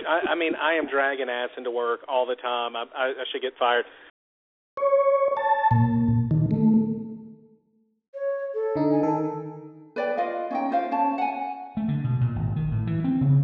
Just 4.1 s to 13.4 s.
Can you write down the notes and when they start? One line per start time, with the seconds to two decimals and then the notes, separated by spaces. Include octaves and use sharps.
4.77 C#5
5.37 A5
5.71 A#2
6.31 D#3
6.51 A3
8.14 C#5
8.54 A4
8.76 D3 D#4
8.91 G#5
9.03 D#3 D#4 A4
9.96 B4 D5 G5
10.17 F4 D#5 F5
10.51 C#4 D#4 G5
10.71 F4 C5 F5
10.91 C#4 A5
11.18 F#5 G#5
11.77 A3
11.88 D3
12.04 B2
12.21 A#2
12.36 G#1
12.56 D#3
12.72 A2
12.87 E3
13.04 C4
13.21 C#3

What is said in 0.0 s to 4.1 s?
I, I mean, I am dragging ass into work all the time. I, I, I should get fired.